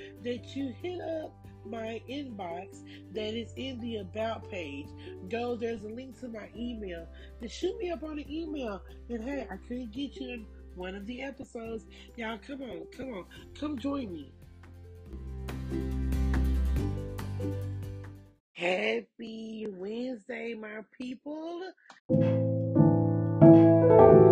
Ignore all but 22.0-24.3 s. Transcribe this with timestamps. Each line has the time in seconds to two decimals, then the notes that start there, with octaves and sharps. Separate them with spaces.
22.09 A2 E3 C4
22.75 A2 E3 D4
23.41 A2 E3 E4
23.82 B4
23.90 A4
23.99 G4
24.07 A2 E3 F#4